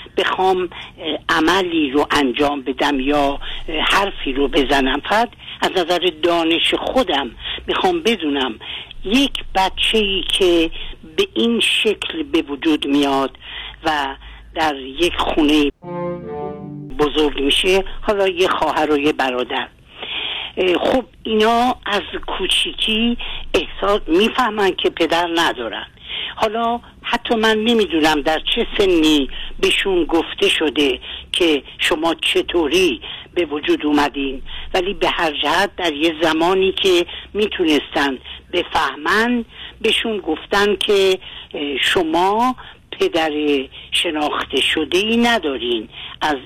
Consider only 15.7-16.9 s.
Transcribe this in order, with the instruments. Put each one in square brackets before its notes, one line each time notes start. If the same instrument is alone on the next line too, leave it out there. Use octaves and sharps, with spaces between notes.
[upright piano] D3 [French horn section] F3
[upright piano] D#2
[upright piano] F1 [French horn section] D3
[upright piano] G3
D3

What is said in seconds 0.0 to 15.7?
بخوام عملی رو انجام بدم یا حرفی رو بزنم. فقط از نظر دانش خودم می‌خوام بدونم یک بچه ای که به این شکل به وجود میاد و در یک خونه